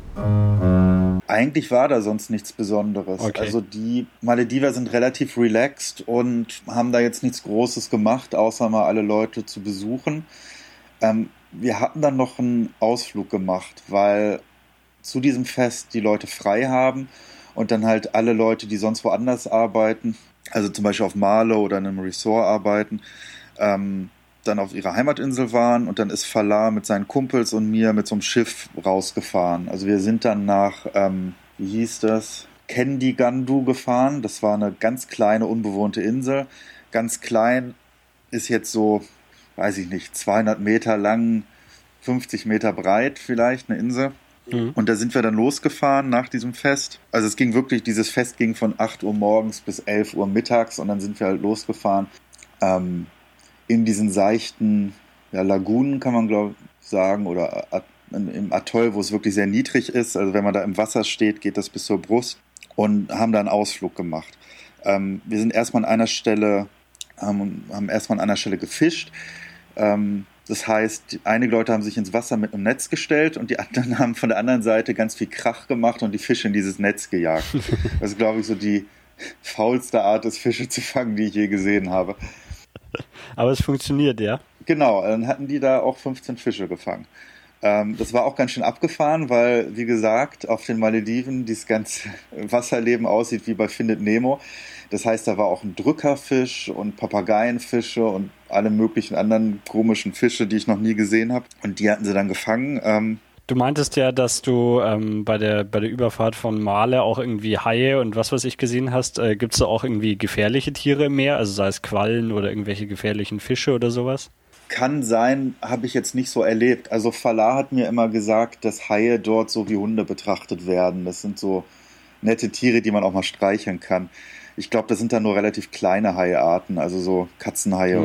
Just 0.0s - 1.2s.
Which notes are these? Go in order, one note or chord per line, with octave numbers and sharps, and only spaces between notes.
G#2
F#2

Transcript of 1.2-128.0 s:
Eigentlich war da sonst nichts Besonderes. Okay. Also die Malediver sind relativ relaxed und haben da jetzt nichts Großes gemacht, außer mal alle Leute zu besuchen. Ähm, wir hatten dann noch einen Ausflug gemacht, weil zu diesem Fest die Leute frei haben und dann halt alle Leute, die sonst woanders arbeiten, also zum Beispiel auf Marlow oder in einem Resort arbeiten, ähm, dann auf ihrer Heimatinsel waren und dann ist Falah mit seinen Kumpels und mir mit so einem Schiff rausgefahren. Also wir sind dann nach, ähm, wie hieß das? Kendigandu gefahren. Das war eine ganz kleine, unbewohnte Insel. Ganz klein ist jetzt so weiß ich nicht, 200 Meter lang, 50 Meter breit vielleicht, eine Insel. Mhm. Und da sind wir dann losgefahren nach diesem Fest. Also es ging wirklich, dieses Fest ging von 8 Uhr morgens bis 11 Uhr mittags und dann sind wir halt losgefahren. Ähm, in diesen seichten ja, Lagunen kann man glaube ich sagen oder im Atoll, wo es wirklich sehr niedrig ist. Also wenn man da im Wasser steht, geht das bis zur Brust und haben da einen Ausflug gemacht. Ähm, wir sind erstmal an einer Stelle, haben, haben erstmal an einer Stelle gefischt. Ähm, das heißt, einige Leute haben sich ins Wasser mit einem Netz gestellt und die anderen haben von der anderen Seite ganz viel Krach gemacht und die Fische in dieses Netz gejagt. Das ist, glaube ich, so die faulste Art, das Fische zu fangen, die ich je gesehen habe. Aber es funktioniert, ja? Genau, dann hatten die da auch 15 Fische gefangen. Ähm, das war auch ganz schön abgefahren, weil, wie gesagt, auf den Malediven dieses ganze Wasserleben aussieht wie bei Findet Nemo. Das heißt, da war auch ein Drückerfisch und Papageienfische und alle möglichen anderen komischen Fische, die ich noch nie gesehen habe. Und die hatten sie dann gefangen. Ähm, Du meintest ja, dass du ähm, bei, der, bei der Überfahrt von Male auch irgendwie Haie und was weiß ich gesehen hast. Äh, Gibt es da auch irgendwie gefährliche Tiere im Meer? Also sei es Quallen oder irgendwelche gefährlichen Fische oder sowas? Kann sein, habe ich jetzt nicht so erlebt. Also Falah hat mir immer gesagt, dass Haie dort so wie Hunde betrachtet werden. Das sind so nette Tiere, die man auch mal streicheln kann. Ich glaube, das sind dann nur relativ kleine Haiarten, also so Katzenhaie hm.